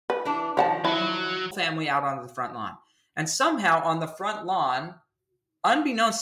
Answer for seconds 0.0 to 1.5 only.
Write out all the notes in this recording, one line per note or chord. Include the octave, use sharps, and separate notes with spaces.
B4
E3 D4 A5
D#3 F3 C#5 F#5 A5
F#3 E4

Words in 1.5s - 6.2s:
family out onto the front lawn, and somehow on the front lawn, unbeknownst